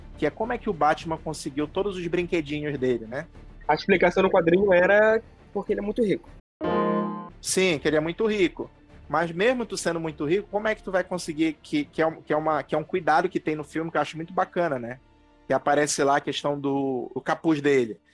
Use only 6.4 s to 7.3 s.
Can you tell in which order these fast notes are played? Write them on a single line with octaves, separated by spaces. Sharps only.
D#4 F3 A#3 G#3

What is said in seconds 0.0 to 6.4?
Que é como é que o Batman conseguiu todos os brinquedinhos dele, né? A explicação no quadrinho era porque ele é muito rico.